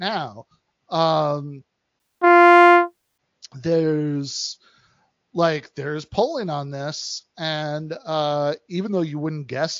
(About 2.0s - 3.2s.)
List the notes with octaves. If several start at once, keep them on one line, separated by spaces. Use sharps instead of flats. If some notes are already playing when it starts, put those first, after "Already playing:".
F4